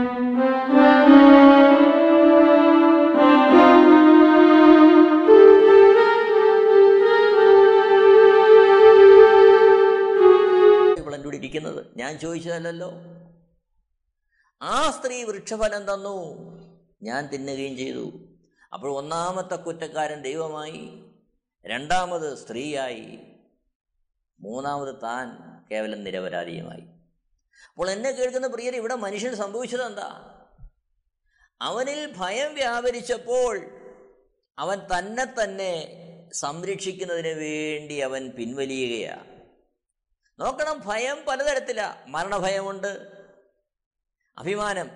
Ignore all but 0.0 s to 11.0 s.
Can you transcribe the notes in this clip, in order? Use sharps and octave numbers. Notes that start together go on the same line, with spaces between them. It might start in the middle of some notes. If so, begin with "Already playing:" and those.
Already playing: B3
C4
C4 D4
C#4 D#4
D4 E4
C4 D4
D#4 F4
D#4 F4
G4 A4
G4 A4
G#4 A#4
G4 A4
G4 A4
G#4 A#4
G4 A4
F#4 G#4
F#4 G#4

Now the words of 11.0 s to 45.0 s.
ഇവൾ എന്റെ കൂടെ ഇരിക്കുന്നത്. ഞാൻ ചോദിച്ചതല്ലല്ലോ. ആ സ്ത്രീ വൃക്ഷഫലം തന്നു. ഞാൻ തിന്നുകയും ചെയ്തു. അപ്പോൾ ഒന്നാമത്തെ കുറ്റക്കാരൻ ദൈവമായി രണ്ടാമത് സ്ത്രീയായി മൂന്നാമത് താൻ കേവലം നിരപരാധിയുമായി. അപ്പോൾ എന്നെ കേൾക്കുന്ന പ്രിയർ ഇവിടെ മനുഷ്യൻ സംഭവിച്ചത് എന്താ? അവനിൽ ഭയം വ്യാപരിച്ചപ്പോൾ അവൻ തന്നെ തന്നെ സംരക്ഷിക്കുന്നതിന് വേണ്ടി അവൻ പിൻവലിയുകയാണ് നോക്കണം ഭയം പലതരത്തില. മരണഭയമുണ്ട് അഭിമാനം